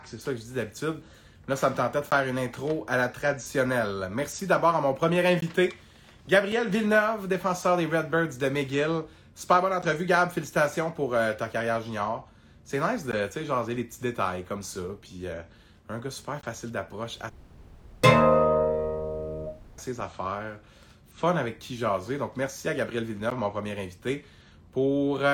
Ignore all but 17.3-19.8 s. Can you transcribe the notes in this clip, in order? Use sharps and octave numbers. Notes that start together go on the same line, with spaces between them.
D#2 D#3 C5